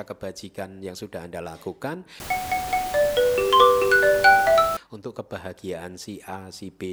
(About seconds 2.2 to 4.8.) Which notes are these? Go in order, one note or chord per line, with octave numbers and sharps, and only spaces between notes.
F#5
F#5
F#5
D5
B4
G4
C6
B4 D6
G4
F#6
D5
G5 F#6
E5
E6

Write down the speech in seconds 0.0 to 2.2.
kebajikan yang sudah Anda lakukan